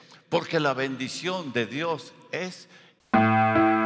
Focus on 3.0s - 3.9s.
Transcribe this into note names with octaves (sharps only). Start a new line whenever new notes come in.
A2
E4